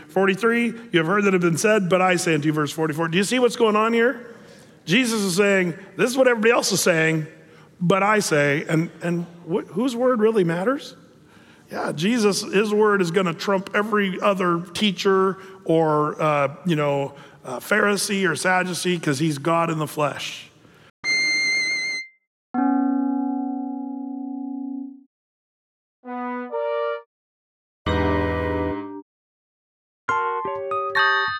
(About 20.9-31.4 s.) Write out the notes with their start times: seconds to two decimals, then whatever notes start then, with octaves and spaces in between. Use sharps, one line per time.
21.05 C7
22.54 B3 C#4
26.06 B3
26.51 A#4 D5
27.86 E2 G#2 D4 G4 B4 D#5 A#5
30.09 F#4 A#4 A5 C6 F6
30.45 G4 C#5
30.71 D#6
30.95 A5 C#6 D#6 G6 A6 A#6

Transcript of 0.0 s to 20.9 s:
43, you have heard that it had been said, but I say unto you. Verse 44. Do you see what's going on here? Jesus is saying, this is what everybody else is saying, but I say. And, and wh- whose word really matters? Yeah, Jesus, his word is going to trump every other teacher or, uh, you know, uh, Pharisee or Sadducee because he's God in the flesh.